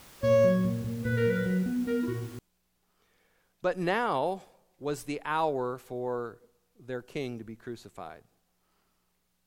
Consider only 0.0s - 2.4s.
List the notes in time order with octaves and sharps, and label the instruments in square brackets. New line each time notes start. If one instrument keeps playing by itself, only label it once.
[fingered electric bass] A#2 [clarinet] C#5
[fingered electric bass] F#3
A#2
A#2
[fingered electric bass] A#2 [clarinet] B4
[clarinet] A#4
[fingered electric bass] F#3 [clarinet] B4
[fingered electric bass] F#3
B3
[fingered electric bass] B3 [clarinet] A#4
[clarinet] E4
[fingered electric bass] A#2 [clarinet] F#4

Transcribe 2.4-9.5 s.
But now, was the hour for their king to be crucified.